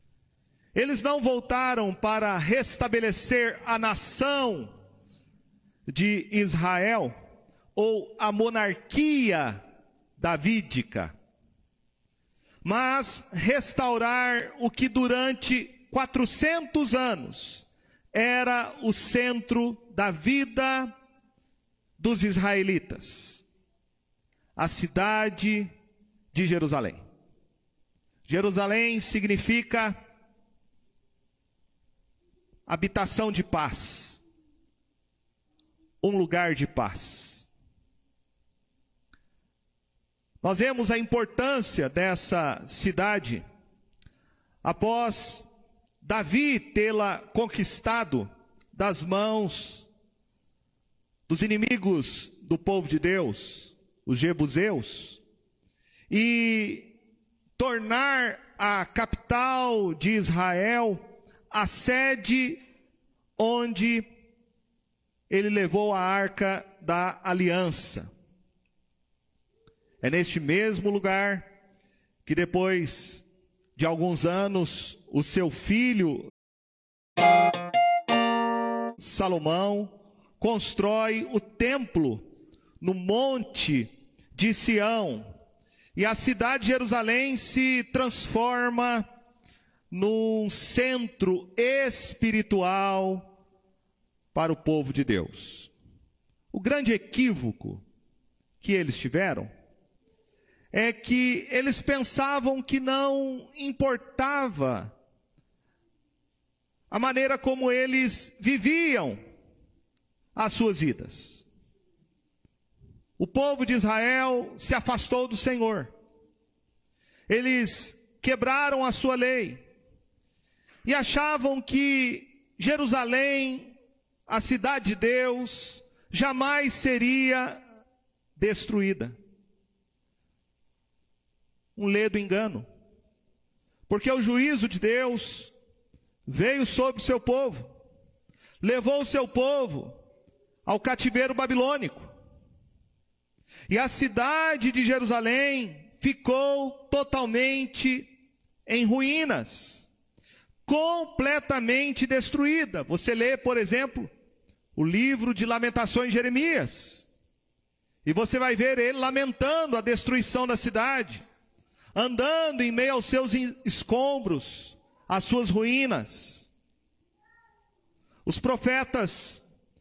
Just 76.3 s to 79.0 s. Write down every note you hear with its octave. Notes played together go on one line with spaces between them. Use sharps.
F3 G3 G#4 E5 F5 G#5
F3
F5
A#3 G4 D5 A#5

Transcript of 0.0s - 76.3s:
Eles não voltaram para restabelecer a nação de Israel ou a monarquia davídica, mas restaurar o que durante 400 anos, era o centro da vida dos israelitas. A cidade de Jerusalém. Jerusalém significa habitação de paz, um lugar de paz. Nós vemos a importância dessa cidade após Davi tê-la conquistado das mãos dos inimigos do povo de Deus, os jebuseus, e tornar a capital de Israel a sede onde ele levou a arca da aliança. É neste mesmo lugar que depois de alguns anos, o seu filho